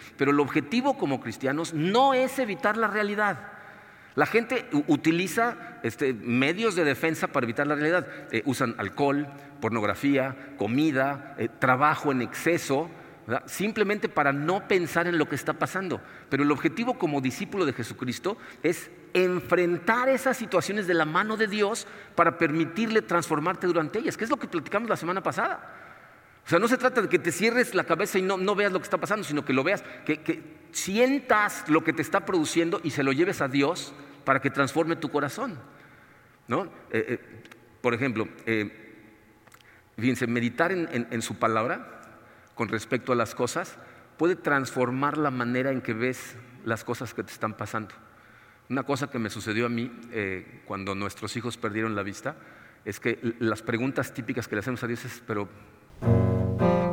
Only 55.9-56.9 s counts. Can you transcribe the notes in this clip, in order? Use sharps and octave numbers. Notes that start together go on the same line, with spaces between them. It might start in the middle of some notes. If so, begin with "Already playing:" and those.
F#2 A#2
F3 G3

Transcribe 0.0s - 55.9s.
pero el objetivo como cristianos no es evitar la realidad. La gente utiliza este, medios de defensa para evitar la realidad. Eh, usan alcohol, pornografía, comida, eh, trabajo en exceso, simplemente para no pensar en lo que está pasando. Pero el objetivo como discípulo de Jesucristo es enfrentar esas situaciones de la mano de Dios para permitirle transformarte durante ellas, que es lo que platicamos la semana pasada. O sea, no se trata de que te cierres la cabeza y no, veas lo que está pasando, sino que lo veas, que, sientas lo que te está produciendo y se lo lleves a Dios para que transforme tu corazón. ¿no? Eh, eh, por ejemplo, eh, fíjense, meditar en su palabra con respecto a las cosas puede transformar la manera en que ves las cosas que te están pasando. Una cosa que me sucedió a mí eh, cuando nuestros hijos perdieron la vista es que las preguntas típicas que le hacemos a Dios es, pero